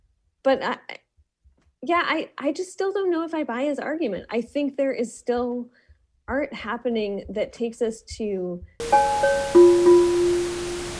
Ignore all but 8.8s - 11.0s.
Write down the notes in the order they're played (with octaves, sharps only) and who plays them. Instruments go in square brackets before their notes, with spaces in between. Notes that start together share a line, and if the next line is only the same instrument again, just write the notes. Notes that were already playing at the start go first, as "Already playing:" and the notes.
Already playing: [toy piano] A#4
C#5 G#5
C#5
F4
F4